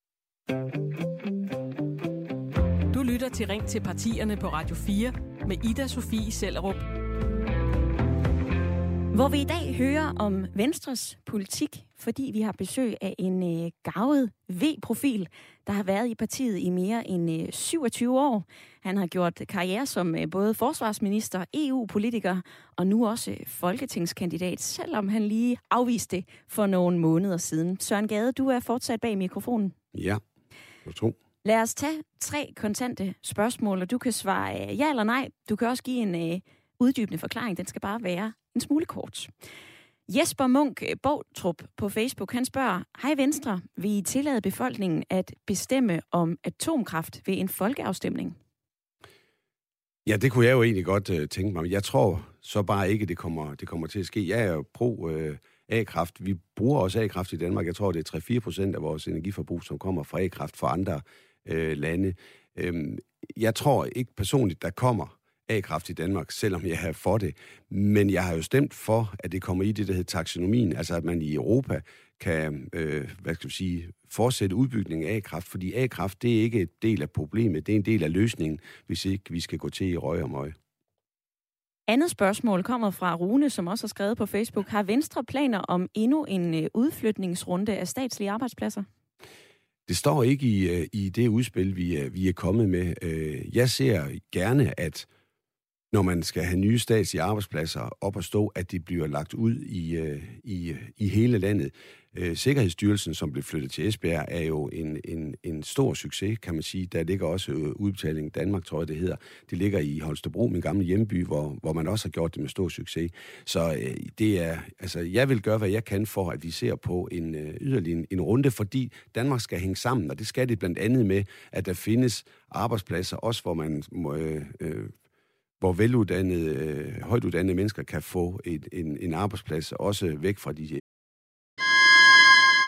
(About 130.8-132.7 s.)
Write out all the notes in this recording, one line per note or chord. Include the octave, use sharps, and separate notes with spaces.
C6 G#6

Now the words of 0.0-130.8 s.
Du lytter til Ring til partierne på Radio 4 med Ida Sofie Sellerup. Hvor vi i dag hører om Venstres politik, fordi vi har besøg af en øh, gavet V-profil, der har været i partiet i mere end øh, 27 år. Han har gjort karriere som øh, både forsvarsminister, EU-politiker og nu også øh, folketingskandidat, selvom han lige afviste det for nogle måneder siden. Søren Gade, du er fortsat bag mikrofonen. Ja, jeg tror. Lad os tage tre kontante spørgsmål, og du kan svare øh, ja eller nej. Du kan også give en øh, uddybende forklaring. Den skal bare være en smule kort. Jesper Munk øh, Bogtrup på Facebook, han spørger, Hej Venstre, vil I tillade befolkningen at bestemme om atomkraft ved en folkeafstemning? Ja, det kunne jeg jo egentlig godt øh, tænke mig. Jeg tror så bare ikke, det kommer, det kommer til at ske. Jeg er jo pro øh, A-kraft. Vi bruger også A-kraft i Danmark. Jeg tror, det er 3-4 procent af vores energiforbrug, som kommer fra A-kraft fra andre øh, lande. Øhm, jeg tror ikke personligt, der kommer A-kraft i Danmark, selvom jeg er for det. Men jeg har jo stemt for, at det kommer i det, der hedder taxonomien, altså at man i Europa kan, øh, hvad skal vi sige, fortsætte udbygningen af A-kraft, fordi A-kraft, det er ikke et del af problemet, det er en del af løsningen, hvis ikke vi skal gå til i røg og møg. Andet spørgsmål kommer fra Rune, som også har skrevet på Facebook. Har Venstre planer om endnu en øh, udflytningsrunde af statslige arbejdspladser? Det står ikke i, øh, i det udspil, vi er, vi er kommet med. Øh, jeg ser gerne, at når man skal have nye statslige arbejdspladser op at stå, at de bliver lagt ud i, øh, i, i hele landet. Øh, Sikkerhedsstyrelsen, som blev flyttet til Esbjerg, er jo en, en, en stor succes, kan man sige. Der ligger også øh, udbetaling Danmark, tror jeg det hedder. Det ligger i Holstebro, min gamle hjemby, hvor, hvor man også har gjort det med stor succes. Så øh, det er, altså, jeg vil gøre, hvad jeg kan for, at vi ser på en øh, yderligere en, en runde, fordi Danmark skal hænge sammen, og det skal det blandt andet med, at der findes arbejdspladser, også hvor man må, øh, hvor veluddannede, øh, højtuddannede mennesker kan få et, en, en arbejdsplads, også væk fra de,